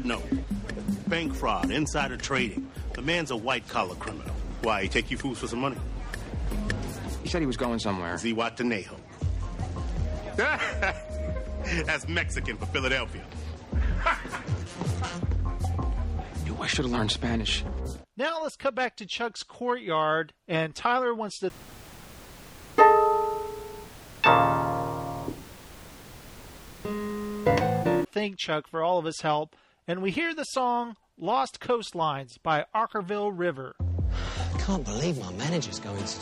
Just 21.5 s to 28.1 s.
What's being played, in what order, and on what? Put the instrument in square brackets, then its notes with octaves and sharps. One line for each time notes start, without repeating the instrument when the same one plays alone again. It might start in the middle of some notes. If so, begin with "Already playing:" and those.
[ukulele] G#4 A4 D#5 A5
[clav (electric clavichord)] D#2 A#2 C#3 A#3 A4 A5
[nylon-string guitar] G#3
D#2 G#2 C#3 D4 B4 F5
A2 E3 C5 F#5
C#3 F3 C#4 D4 F4 A#4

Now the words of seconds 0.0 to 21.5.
no. Bank fraud, insider trading. The man's a white collar criminal. Why, he take you fools for some money? He said he was going somewhere. Zihuatanejo. That's Mexican for Philadelphia. Knew I should have learned Spanish. Now let's cut back to Chuck's courtyard, and Tyler wants to